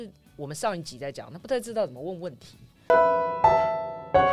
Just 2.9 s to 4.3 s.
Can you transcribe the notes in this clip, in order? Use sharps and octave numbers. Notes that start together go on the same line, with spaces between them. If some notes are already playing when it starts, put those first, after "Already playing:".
Already playing: B4 E5
E5 A5
C#5 F#5